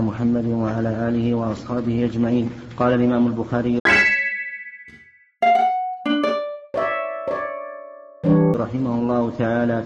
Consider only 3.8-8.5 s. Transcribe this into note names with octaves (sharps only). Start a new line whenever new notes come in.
G#6 B6 C#7 E7
F5
F#5
D4
D5
C#5 D5 E5
C#5 D5
E3 G3 D4 C#5